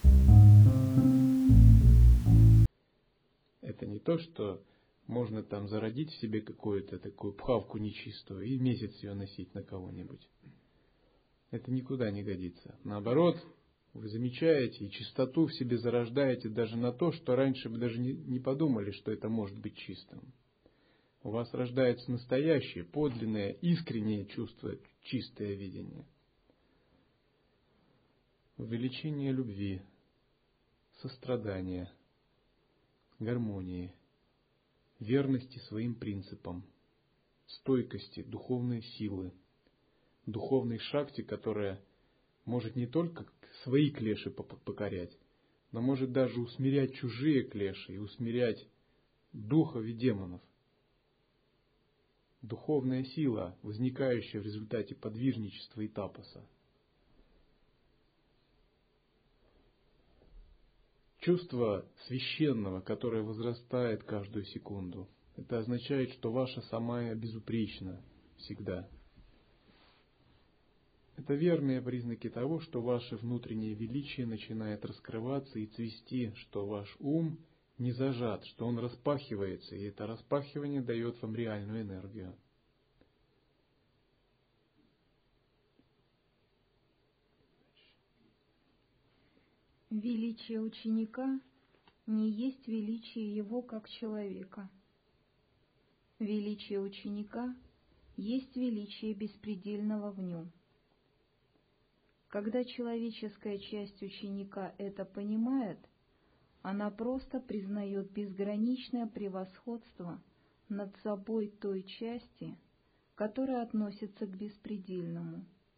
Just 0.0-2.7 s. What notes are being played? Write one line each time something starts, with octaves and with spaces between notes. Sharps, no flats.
C2
G#2
C3
C4
A1
A#1
A1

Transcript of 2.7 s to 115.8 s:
Это не то, что можно там зародить в себе какую-то такую пхавку нечистую и месяц ее носить на кого-нибудь. Это никуда не годится. Наоборот, вы замечаете и чистоту в себе зарождаете даже на то, что раньше бы даже не, подумали, что это может быть чистым у вас рождается настоящее, подлинное, искреннее чувство, чистое видение. Увеличение любви, сострадания, гармонии, верности своим принципам, стойкости, духовной силы, духовной шахте, которая может не только свои клеши покорять, но может даже усмирять чужие клеши и усмирять духов и демонов духовная сила, возникающая в результате подвижничества и тапоса. Чувство священного, которое возрастает каждую секунду. Это означает, что ваша самая безупречна всегда. Это верные признаки того, что ваше внутреннее величие начинает раскрываться и цвести, что ваш ум– не зажат, что он распахивается, и это распахивание дает вам реальную энергию. Величие ученика не есть величие его как человека. Величие ученика есть величие беспредельного в нем. Когда человеческая часть ученика это понимает, она просто признает безграничное превосходство над собой той части, которая относится к беспредельному,